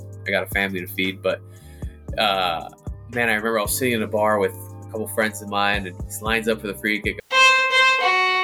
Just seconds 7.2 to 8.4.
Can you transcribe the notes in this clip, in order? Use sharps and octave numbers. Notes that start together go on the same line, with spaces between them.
C5
C5
F#4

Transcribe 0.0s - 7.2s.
i got a family to feed. But uh man i remember i was sitting in a bar with a couple friends of mine, and he lines up for the free kick.